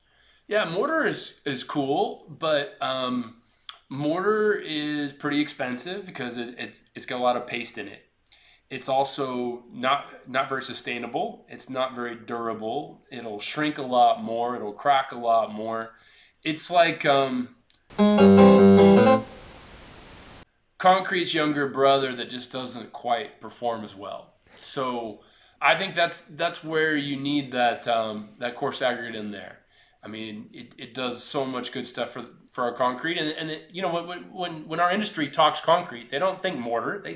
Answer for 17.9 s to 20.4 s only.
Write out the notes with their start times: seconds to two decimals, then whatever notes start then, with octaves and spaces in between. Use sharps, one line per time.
17.99 G#3
18.18 G2 C#4
18.37 E3 G3 C4
18.58 G2
18.77 E3 G3
18.97 A2 B3
19.06 C4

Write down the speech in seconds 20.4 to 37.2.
concrete's younger brother that just doesn't quite perform as well. So I think that's that's where you need that um, that coarse aggregate in there. I mean, it, it does so much good stuff for for our concrete, and and it, you know when when when our industry talks concrete, they don't think mortar, they